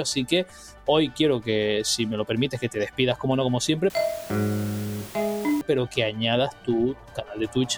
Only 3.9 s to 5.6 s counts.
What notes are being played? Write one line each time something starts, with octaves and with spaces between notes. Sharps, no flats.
D#5 E5
G#2 F#3
G#3 E5
D4